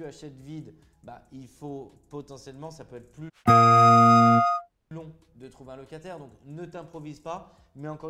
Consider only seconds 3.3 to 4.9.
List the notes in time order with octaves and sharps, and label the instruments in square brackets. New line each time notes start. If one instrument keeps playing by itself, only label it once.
[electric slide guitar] A#2 A#3 [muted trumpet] F5 [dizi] D#6